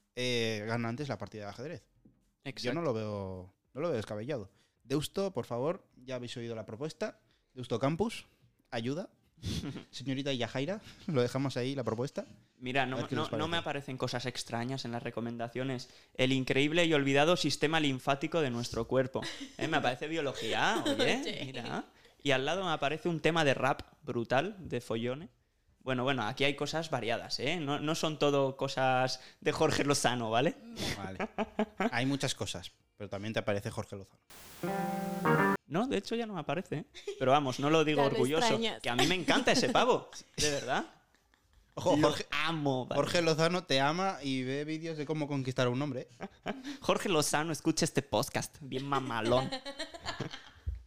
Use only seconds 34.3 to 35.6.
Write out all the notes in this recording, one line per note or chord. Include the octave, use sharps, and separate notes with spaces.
F3 G3
D#3 A#3 C#5
G3 D4